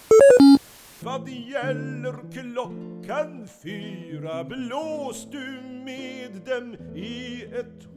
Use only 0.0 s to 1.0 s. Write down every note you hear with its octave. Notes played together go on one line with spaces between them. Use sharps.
A4
C#5
B4
C#4